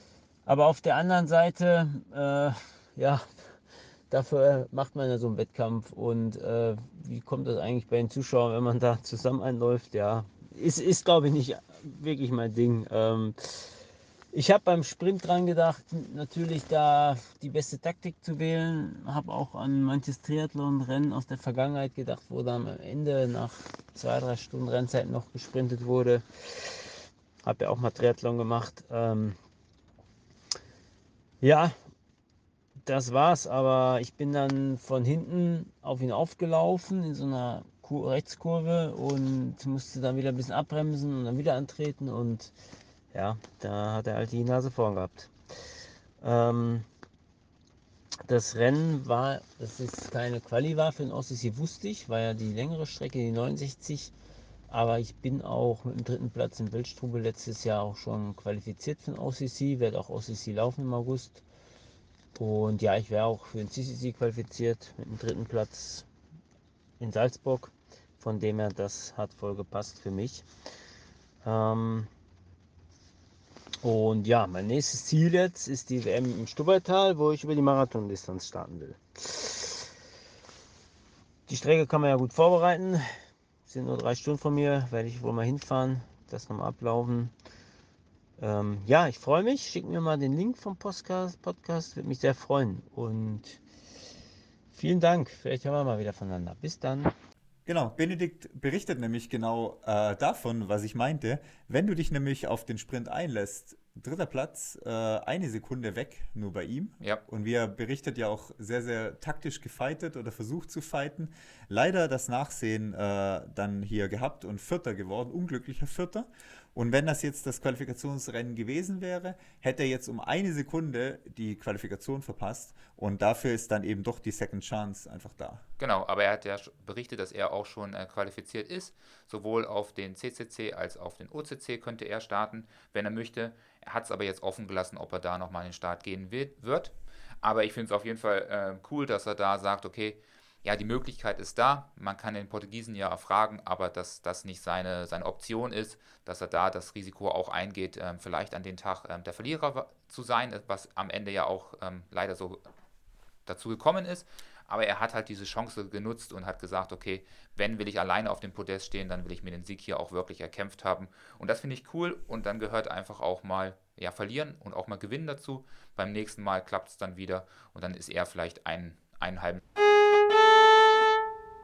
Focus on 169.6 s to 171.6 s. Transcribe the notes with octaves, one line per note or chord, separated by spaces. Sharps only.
G#4
A4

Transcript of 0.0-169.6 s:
Aber auf der anderen Seite, äh, ja, dafür macht man ja so einen Wettkampf. Und äh, wie kommt das eigentlich bei den Zuschauern, wenn man da zusammen einläuft? Ja, ist, ist glaube ich, nicht wirklich mein Ding. Ähm, ich habe beim Sprint dran gedacht, natürlich da die beste Taktik zu wählen. Habe auch an manches Triathlon-Rennen aus der Vergangenheit gedacht, wo dann am Ende nach zwei, drei Stunden Rennzeit noch gesprintet wurde. Habe ja auch mal Triathlon gemacht. Ähm ja, das war's. Aber ich bin dann von hinten auf ihn aufgelaufen in so einer Rechtskurve und musste dann wieder ein bisschen abbremsen und dann wieder antreten und ja, da hat er halt die Nase vorn gehabt. Ähm, das Rennen war, dass es keine Quali war für den OCC, wusste ich, war ja die längere Strecke, die 69. Aber ich bin auch mit dem dritten Platz in Wildstrube letztes Jahr auch schon qualifiziert für den OCC, werde auch OCC laufen im August. Und ja, ich wäre auch für den CCC qualifiziert mit dem dritten Platz in Salzburg. Von dem her, das hat voll gepasst für mich. Ähm, und ja, mein nächstes Ziel jetzt ist die WM im Stubaital, wo ich über die Marathondistanz starten will. Die Strecke kann man ja gut vorbereiten. Sind nur drei Stunden von mir, werde ich wohl mal hinfahren, das nochmal ablaufen. Ähm, ja, ich freue mich. Schick mir mal den Link vom Podcast. Podcast würde mich sehr freuen. Und vielen Dank. Vielleicht hören wir mal wieder voneinander. Bis dann. Genau, Benedikt berichtet nämlich genau äh, davon, was ich meinte. Wenn du dich nämlich auf den Sprint einlässt, dritter Platz, äh, eine Sekunde weg, nur bei ihm. Ja. Und wie er berichtet, ja auch sehr, sehr taktisch gefightet oder versucht zu fighten. Leider das Nachsehen äh, dann hier gehabt und Vierter geworden, unglücklicher Vierter. Und wenn das jetzt das Qualifikationsrennen gewesen wäre, hätte er jetzt um eine Sekunde die Qualifikation verpasst. Und dafür ist dann eben doch die Second Chance einfach da. Genau, aber er hat ja berichtet, dass er auch schon äh, qualifiziert ist. Sowohl auf den CCC als auch auf den OCC könnte er starten, wenn er möchte. Er hat es aber jetzt offen gelassen, ob er da nochmal in den Start gehen wird. Aber ich finde es auf jeden Fall äh, cool, dass er da sagt, okay, ja, die Möglichkeit ist da. Man kann den Portugiesen ja erfragen, aber dass das nicht seine, seine Option ist, dass er da das Risiko auch eingeht, ähm, vielleicht an den Tag ähm, der Verlierer zu sein, was am Ende ja auch ähm, leider so dazu gekommen ist. Aber er hat halt diese Chance genutzt und hat gesagt, okay, wenn will ich alleine auf dem Podest stehen, dann will ich mir den Sieg hier auch wirklich erkämpft haben. Und das finde ich cool. Und dann gehört einfach auch mal ja, verlieren und auch mal gewinnen dazu. Beim nächsten Mal klappt es dann wieder und dann ist er vielleicht ein einen halben